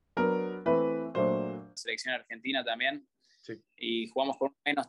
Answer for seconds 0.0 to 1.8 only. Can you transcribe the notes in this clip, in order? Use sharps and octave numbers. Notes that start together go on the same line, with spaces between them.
F#3 B3 D4 A#4
E3 A3 C4 E4 B4
A#2 F#3 A3 D4 C5